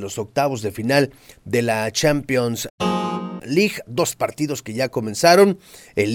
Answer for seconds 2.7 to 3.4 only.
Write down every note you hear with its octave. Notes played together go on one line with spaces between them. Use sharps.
F3 F#3 G#3 A#3 D#4